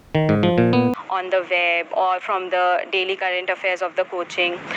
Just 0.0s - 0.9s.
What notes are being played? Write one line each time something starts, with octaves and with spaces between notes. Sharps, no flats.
D#3
G#2
F3
A#2
B3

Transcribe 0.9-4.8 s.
on the web और from the daily current affairs of the coaching